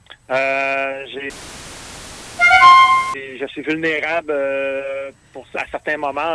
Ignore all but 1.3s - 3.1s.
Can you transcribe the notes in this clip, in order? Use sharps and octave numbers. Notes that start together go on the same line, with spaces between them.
F5
F#5
C6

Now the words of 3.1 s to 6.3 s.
je suis vulnérable euh, pour à certains moments